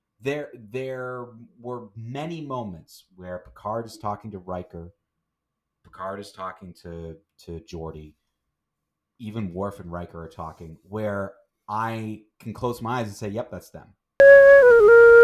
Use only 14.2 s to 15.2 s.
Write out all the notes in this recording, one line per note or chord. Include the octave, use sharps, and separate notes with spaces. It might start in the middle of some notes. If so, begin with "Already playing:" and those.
Already playing: C#5
B4
A#4
G#4
A#4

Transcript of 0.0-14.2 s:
there there were many moments where Picard is talking to Riker, Picard is talking to to Geordi, even Worf and Riker are talking, where I can close my eyes and say, "Yep, that's them."